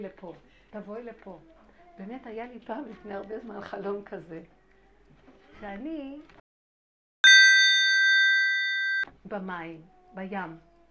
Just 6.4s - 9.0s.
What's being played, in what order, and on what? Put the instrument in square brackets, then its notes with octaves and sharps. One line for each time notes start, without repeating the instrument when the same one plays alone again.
[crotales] G6 B6